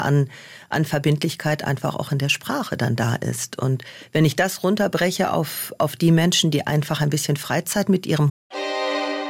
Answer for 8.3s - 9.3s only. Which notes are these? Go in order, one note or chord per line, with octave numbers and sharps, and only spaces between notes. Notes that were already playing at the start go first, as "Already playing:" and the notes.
D4 G4 C5 D#5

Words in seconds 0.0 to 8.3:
an, an Verbindlichkeit einfach auch in der Sprache dann da ist. Und wenn ich das runterbreche auf, auf die Menschen, die einfach ein bisschen Freizeit mit ihrem